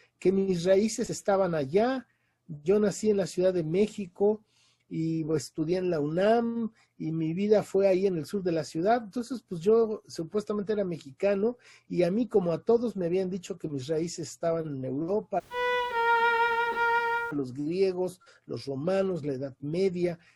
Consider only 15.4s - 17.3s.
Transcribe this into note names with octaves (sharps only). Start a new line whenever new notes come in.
B4
A#4
A#4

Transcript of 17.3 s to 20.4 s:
los griegos, los romanos, la Edad Media,